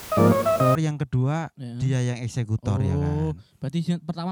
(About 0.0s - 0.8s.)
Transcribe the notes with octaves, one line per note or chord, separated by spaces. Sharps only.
D#5
G#2 F3 A#3 D5
C#5
E5
C3 D#5